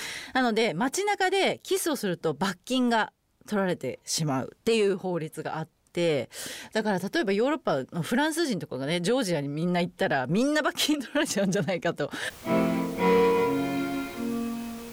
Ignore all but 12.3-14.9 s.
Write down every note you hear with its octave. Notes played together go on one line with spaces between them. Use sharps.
C3 D#3 F3 A3 E4
E3 F#3 A3 C#4 A#4 B4
C#3 F4
A#3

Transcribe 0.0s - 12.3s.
なので街中でキスをすると罰金が取られてしまうっていう法律があってだから例えばヨーロッパのフランス人とかがねジョージアにみんな行ったらみんな罰金取られちゃうんじゃないかと